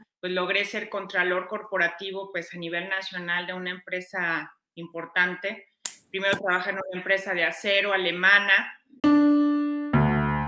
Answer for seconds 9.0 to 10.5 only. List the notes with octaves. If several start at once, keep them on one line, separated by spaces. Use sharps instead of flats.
D4
D2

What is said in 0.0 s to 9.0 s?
pues logré ser contralor corporativo pues a nivel nacional de una empresa importante. Primero trabajé en una empresa de acero alemana,